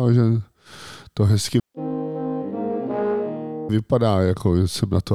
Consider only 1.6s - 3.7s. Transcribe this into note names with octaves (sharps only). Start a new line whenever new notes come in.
D#3 C4
C4
G2
G#2 A#3
G#2
C3
A#2 G#3
D#3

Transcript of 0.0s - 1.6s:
a že to hezky